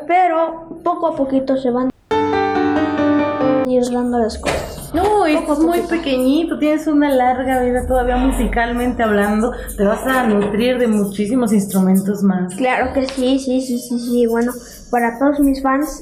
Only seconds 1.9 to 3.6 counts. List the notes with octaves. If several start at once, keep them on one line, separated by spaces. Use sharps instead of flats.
G2 A4
G4
G2 F#4
D#4
G2 D4
D4
D3 C4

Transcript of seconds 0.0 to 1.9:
pero poco a poquito se van